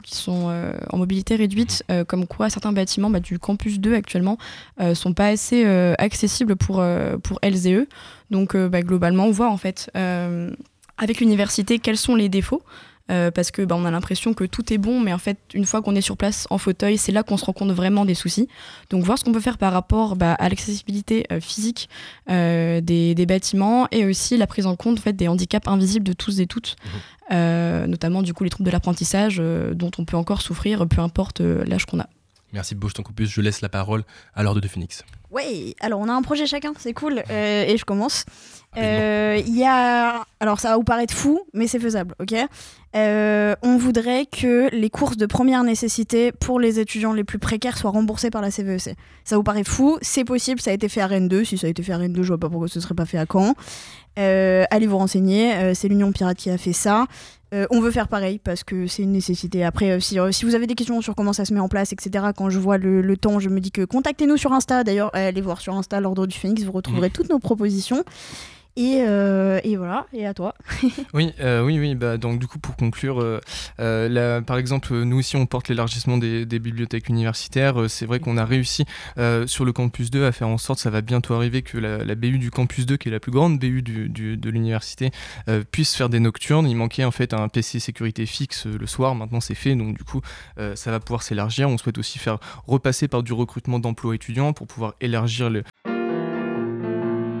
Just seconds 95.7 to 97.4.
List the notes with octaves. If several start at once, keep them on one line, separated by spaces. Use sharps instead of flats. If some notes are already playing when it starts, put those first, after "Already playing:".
G3 A#3 F4
E3
G3 A#3 F4
A#2
F3 A3
A#2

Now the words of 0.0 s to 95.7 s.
qui sont en mobilité réduite, comme quoi certains bâtiments bah, du campus 2 actuellement sont pas assez accessibles pour pour elles et eux. Donc bah, globalement, on voit en fait avec l'université quels sont les défauts. Euh, parce que bah, on a l'impression que tout est bon, mais en fait, une fois qu'on est sur place en fauteuil, c'est là qu'on se rend compte vraiment des soucis. Donc, voir ce qu'on peut faire par rapport bah, à l'accessibilité euh, physique euh, des, des bâtiments et aussi la prise en compte en fait, des handicaps invisibles de tous et toutes, Euh, notamment du coup les troubles de l'apprentissage euh, dont on peut encore souffrir, peu importe euh, l'âge qu'on a. Merci Bouge ton campus. Je laisse la parole à l'ordre de Phoenix. Ouais, alors on a un projet chacun, c'est cool. Euh, et je commence. Euh, Il y a. Alors ça va vous paraître fou, mais c'est faisable, ok? Euh, On voudrait que les courses de première nécessité pour les étudiants les plus précaires soient remboursées par la CVEC. Ça vous paraît fou? C'est possible, ça a été fait à Rennes 2. Si ça a été fait à Rennes 2, je vois pas pourquoi ce serait pas fait à Caen. Euh, allez vous renseigner, euh, c'est l'Union Pirate qui a fait ça. Euh, on veut faire pareil parce que c'est une nécessité. Après, euh, si, euh, si vous avez des questions sur comment ça se met en place, etc., quand je vois le, le temps, je me dis que contactez-nous sur Insta. D'ailleurs, allez voir sur Insta l'ordre du Phoenix, vous retrouverez toutes nos propositions. Et, euh, et voilà, et à toi. Oui, euh, oui, oui. Bah, donc du coup, pour conclure, euh, par exemple, nous aussi, on porte l'élargissement des, bibliothèques universitaires. C'est vrai qu'on a réussi sur le campus 2 à faire en sorte, ça va bientôt arriver, que la, BU du campus 2, qui est la plus grande BU de l'université, puisse faire des nocturnes. Il manquait en fait un PC sécurité fixe le soir. Maintenant, c'est fait. Donc du coup, ça va pouvoir s'élargir. On souhaite aussi faire repasser par du recrutement d'emplois étudiants pour pouvoir élargir